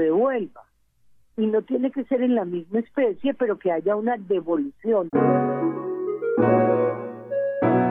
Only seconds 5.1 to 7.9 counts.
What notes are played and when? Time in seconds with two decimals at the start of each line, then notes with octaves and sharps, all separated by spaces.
5.13 C#3 G#3 B3 F#4 A#4
5.29 C#5
5.60 E4
5.76 F#4
6.06 G#4
6.22 A#4
6.37 A#2 G#3 D#4 F#4 B4
6.48 C#5
6.58 C#5
6.68 B4
7.30 C#5
7.62 B2 F#3 B3 E4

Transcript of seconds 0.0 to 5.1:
devuelva. y no tiene que ser en la misma especie, pero que haya una devolución